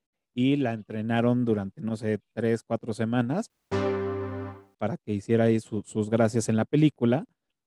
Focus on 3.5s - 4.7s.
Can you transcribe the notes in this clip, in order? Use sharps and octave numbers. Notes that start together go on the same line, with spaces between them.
G2 G3 C4 D4